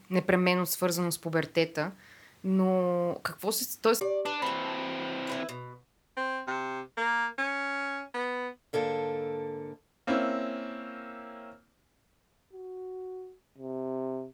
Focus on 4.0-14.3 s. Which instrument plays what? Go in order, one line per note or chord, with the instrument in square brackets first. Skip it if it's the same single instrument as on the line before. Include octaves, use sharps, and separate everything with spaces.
[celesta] G4 [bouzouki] D5
[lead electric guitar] D4 [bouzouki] B4
[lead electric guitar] E3 C4 [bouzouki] F#4 A5 [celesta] B5
[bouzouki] E4 B4 E5
B2
[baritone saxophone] C4
C3
A#3
C#4
B3
[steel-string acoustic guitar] G#2 D3 A#3 A4
[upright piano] A#3 C4 C#4 E4
[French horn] F#4
C3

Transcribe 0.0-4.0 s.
непременно свързано с пубертета, но какво се, т.е.